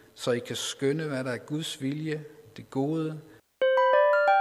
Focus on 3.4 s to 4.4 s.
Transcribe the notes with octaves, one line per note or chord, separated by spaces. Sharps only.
C5
B5
D5
F6
G5